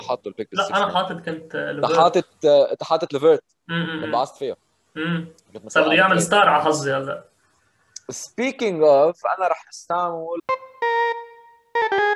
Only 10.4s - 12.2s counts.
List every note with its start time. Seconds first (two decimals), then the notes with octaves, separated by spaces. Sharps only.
10.49 C5
10.82 A#4
11.75 A#4
11.82 A4
11.92 G4
11.98 G#4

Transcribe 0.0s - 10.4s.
حاطه ال pick لا أنا. حاطط كنت أنت حاطط أنت حاطط ليفرت انبعصت فيها. صار بده يعمل ليفرت. star على حظي هلا. speaking of أنا رح أستعمل